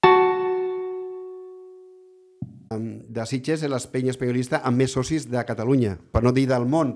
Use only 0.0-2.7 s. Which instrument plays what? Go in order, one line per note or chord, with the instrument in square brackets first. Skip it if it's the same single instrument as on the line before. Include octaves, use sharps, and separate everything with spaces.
[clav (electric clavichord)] F#4 A5